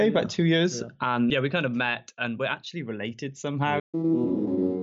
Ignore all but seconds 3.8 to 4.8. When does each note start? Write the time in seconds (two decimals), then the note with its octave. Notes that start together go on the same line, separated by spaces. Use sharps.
3.94 E3
4.04 E3
4.14 B2
4.25 F#2
4.36 G#2
4.46 F#2
4.57 F#2